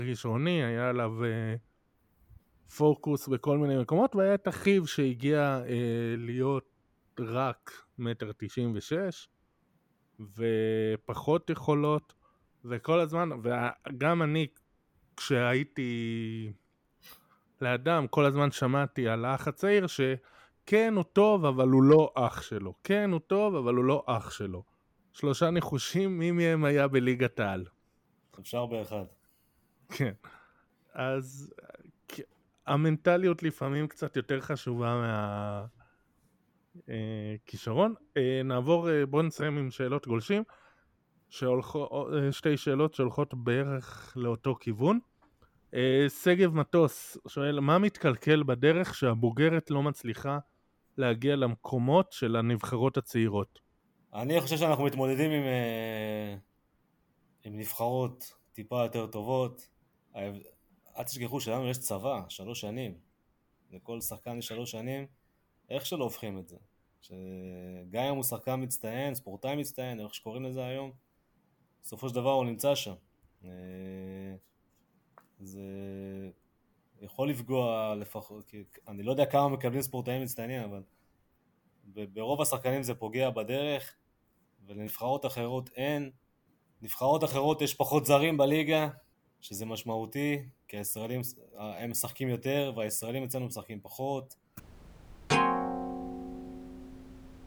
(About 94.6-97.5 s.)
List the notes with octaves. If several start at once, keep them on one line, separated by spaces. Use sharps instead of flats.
F#3 A#3 C4 C#5 G#5 C6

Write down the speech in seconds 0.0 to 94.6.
כישרוני, היה עליו אה, פוקוס בכל מיני מקומות, והיה את אחיו שהגיע אה, להיות רק מטר תשעים ושש, ופחות יכולות, וכל הזמן, וגם אני, כשהייתי לאדם, כל הזמן שמעתי על האח הצעיר שכן, הוא טוב, אבל הוא לא אח שלו. כן, הוא טוב, אבל הוא לא אח שלו. שלושה ניחושים, מי מהם היה בליגת העל? אפשר באחד. כן. אז המנטליות לפעמים קצת יותר חשובה מהכישרון. אה, אה, נעבור, אה, בואו נסיים עם שאלות גולשים, שהולכו, שתי שאלות שהולכות בערך לאותו כיוון. שגב מטוס שואל, מה מתקלקל בדרך שהבוגרת לא מצליחה להגיע למקומות של הנבחרות הצעירות? אני חושב שאנחנו מתמודדים עם, עם נבחרות טיפה יותר טובות. אל תשכחו שלנו יש צבא, שלוש שנים. לכל שחקן יש שלוש שנים, איך שלא הופכים את זה. שגם אם הוא שחקן מצטיין, ספורטאי מצטיין, איך שקוראים לזה היום, בסופו של דבר הוא נמצא שם. אה, זה יכול לפגוע לפחות, אני לא יודע כמה מקבלים ספורטאים מצטיינים, אבל ברוב השחקנים זה פוגע בדרך, ולנבחרות אחרות אין. נבחרות אחרות יש פחות זרים בליגה, שזה משמעותי, כי הישראלים, הם משחקים יותר, והישראלים אצלנו משחקים פחות.